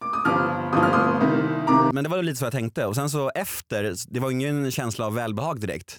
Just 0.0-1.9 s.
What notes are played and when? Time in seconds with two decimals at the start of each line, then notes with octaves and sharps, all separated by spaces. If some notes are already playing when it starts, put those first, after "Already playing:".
0.01 D6
0.13 D#6
0.25 G1 G2 F3 D6 F6
0.73 G1 G2 F3 D#6
0.83 F6
0.93 C6 D#6
1.21 C2 C3 D#3
1.67 C3 D#3 A#5 D6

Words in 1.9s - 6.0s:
Men det var lite så jag tänkte. Och sen så efter, det var ingen känsla av välbehag direkt.